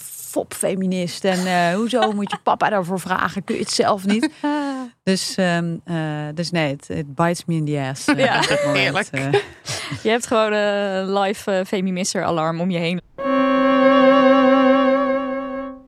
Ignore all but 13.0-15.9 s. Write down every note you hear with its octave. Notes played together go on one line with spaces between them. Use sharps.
C4 C#5